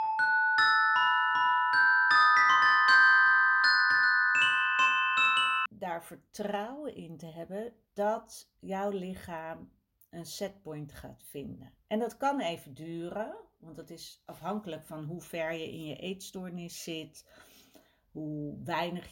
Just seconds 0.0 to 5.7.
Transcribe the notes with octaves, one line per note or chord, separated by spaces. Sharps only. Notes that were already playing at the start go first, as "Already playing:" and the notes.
Already playing: A5
F#6
E6 A6
B5
B5
G6
D#6 A6
B6
C6
A6
C6 G6
G6
F#6 A6
A6
F#6
E7
C6 F#7
C6 E7
E6 E7
F#7